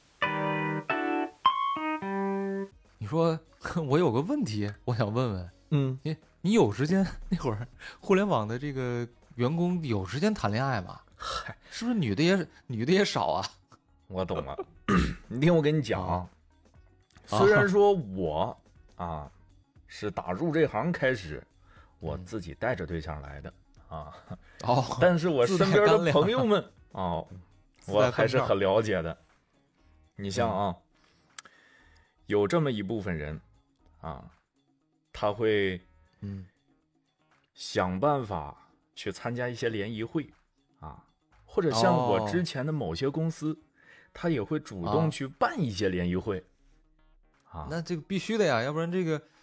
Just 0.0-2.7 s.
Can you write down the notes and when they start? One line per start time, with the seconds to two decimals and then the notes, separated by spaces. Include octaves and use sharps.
0.22 D#3 G3 B4 D5
0.90 D4 E4 F#4 A4 E5
1.46 C6 C#6
1.77 D#4
2.02 G3